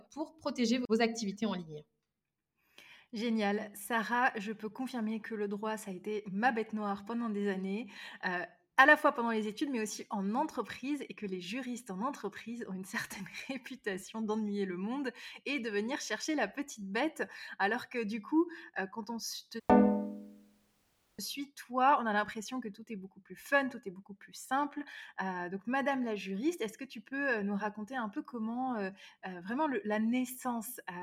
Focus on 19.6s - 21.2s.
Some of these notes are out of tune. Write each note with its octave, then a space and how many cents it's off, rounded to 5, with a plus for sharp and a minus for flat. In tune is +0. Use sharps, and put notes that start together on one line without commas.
G#3 +0 B3 +0 D4 +25